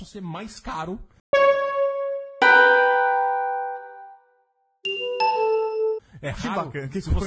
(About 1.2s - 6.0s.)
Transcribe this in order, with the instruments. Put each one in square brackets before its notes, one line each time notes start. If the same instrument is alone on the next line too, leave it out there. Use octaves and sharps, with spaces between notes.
[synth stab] C#5
[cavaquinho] G4 B4 G5 A#5
[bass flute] G4 [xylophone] F7
[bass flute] B4
[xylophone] A5
[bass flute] A4
A4